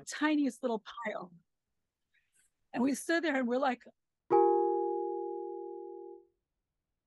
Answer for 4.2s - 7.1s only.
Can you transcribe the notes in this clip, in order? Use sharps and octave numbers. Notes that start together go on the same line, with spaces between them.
F4 G4 A#4 G#5